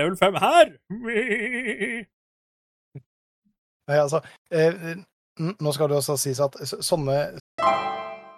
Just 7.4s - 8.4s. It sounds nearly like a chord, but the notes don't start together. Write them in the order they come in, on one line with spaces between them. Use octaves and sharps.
E5 C6 G5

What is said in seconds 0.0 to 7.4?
level 5 her! Nei, altså, eh, nå skal det også sies at sånne